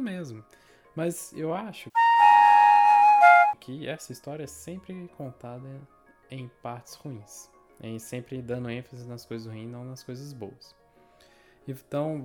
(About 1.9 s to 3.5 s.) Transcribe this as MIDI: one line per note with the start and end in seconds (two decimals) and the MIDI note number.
1.95 3.01 82
2.19 3.49 80
3.21 3.42 77